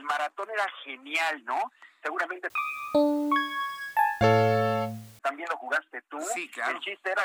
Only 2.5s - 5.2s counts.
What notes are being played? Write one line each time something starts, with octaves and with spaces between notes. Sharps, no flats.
D6 D#6
D4
C#6 G#6
G#5 A5
A2 A4 C#5 F5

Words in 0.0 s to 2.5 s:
maratón era genial, ¿no? Seguramente